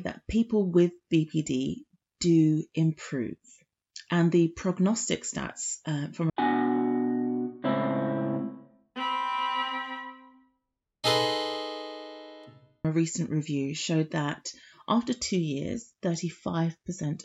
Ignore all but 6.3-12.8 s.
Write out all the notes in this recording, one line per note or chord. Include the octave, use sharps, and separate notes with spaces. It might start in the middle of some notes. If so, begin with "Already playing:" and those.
B2 D4 F#4 G#5
C#2 A2 C4 C#4 E4
C4 B5
D#4 G#4 A4 B4 C6